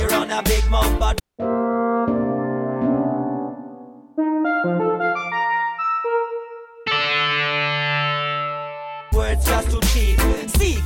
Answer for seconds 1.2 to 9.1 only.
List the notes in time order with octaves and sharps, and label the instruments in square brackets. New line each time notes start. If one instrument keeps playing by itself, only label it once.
[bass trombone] A#3 [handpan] G4 C5 E5
[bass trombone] C3 [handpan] A#3 D4 D5
[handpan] B3 C#4 D4
[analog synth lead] D#4
F5
F3
A4
F5
D6
A#5
E6
A#4
[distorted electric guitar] A4 D5